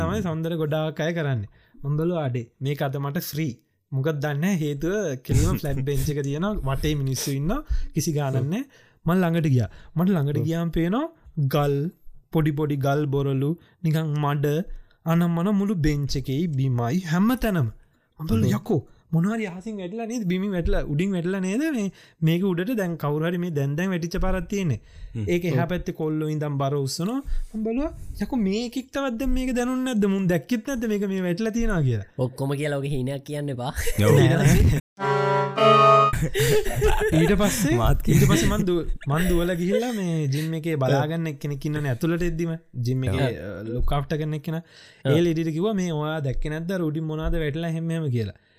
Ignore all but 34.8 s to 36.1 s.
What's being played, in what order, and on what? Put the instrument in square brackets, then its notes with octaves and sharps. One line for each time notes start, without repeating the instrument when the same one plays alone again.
[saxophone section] C#3 G3
[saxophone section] C#3 A3 [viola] D#5